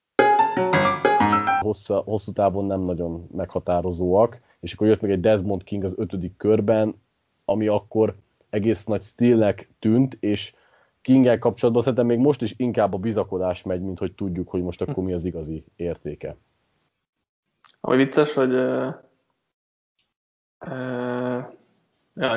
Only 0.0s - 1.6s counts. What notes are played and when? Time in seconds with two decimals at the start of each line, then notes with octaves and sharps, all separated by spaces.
0.19 G#4
0.39 A5
0.57 F#3
0.73 G1
0.85 D6
1.05 G#4
1.20 G#2
1.32 E6
1.47 G5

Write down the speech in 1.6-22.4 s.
hosszú, hosszú távon nem nagyon meghatározóak, és akkor jött még egy Desmond King az ötödik körben, ami akkor egész nagy stílnek tűnt, és Kinggel kapcsolatban szerintem még most is inkább a bizakodás megy, mint hogy tudjuk, hogy most akkor mi az igazi értéke. Ami vicces, hogy ja,